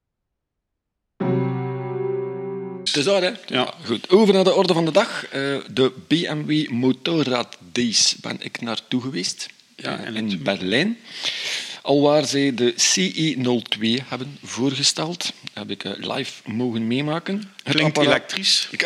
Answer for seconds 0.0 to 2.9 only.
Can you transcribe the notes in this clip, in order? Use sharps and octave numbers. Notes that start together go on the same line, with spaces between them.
C3 F#3 G3